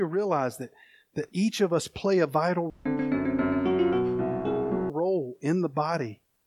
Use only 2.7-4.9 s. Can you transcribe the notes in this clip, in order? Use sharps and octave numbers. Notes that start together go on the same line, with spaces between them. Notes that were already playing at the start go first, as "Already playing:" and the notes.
D3 C4
C4
F#2 C#4
C4
F#2 C#4
C#4
F#3 F#4
F4
B2 F#4
C2
C2 G#4
F#3